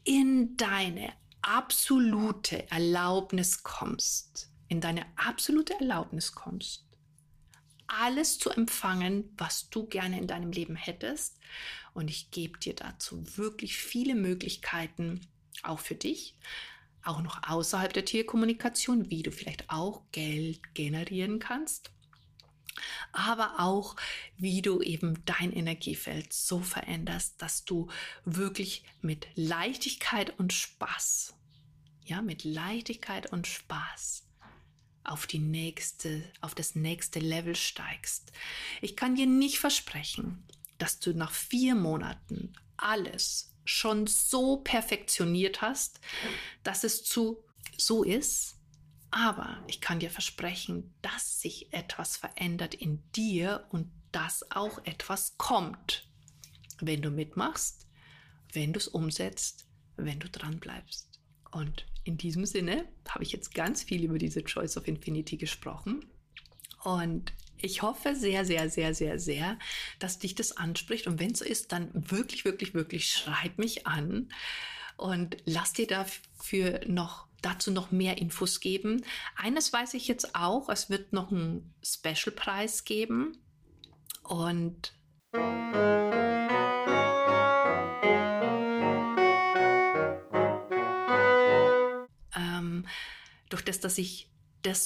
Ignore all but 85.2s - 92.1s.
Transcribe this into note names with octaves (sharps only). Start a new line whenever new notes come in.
F#2 E3 A#3
G#2 E3 G#3
F#2 E3 A#3
B2 F#3 B3
G#2 D#3 F#3 C#4
G#2 F#3 C#4
F#2 E3 B3
F#2 D#3 F#3 G#3
B2 F#3 A#3
G#2 D#3 F#3
A#2 F#3 F#4
B2 F#3 F#4
F#2 D#3 F#3
G#2 D#3 F#3
A#2 F#3 F#4
G#2 F#3 B3
G#2 D#3 F#3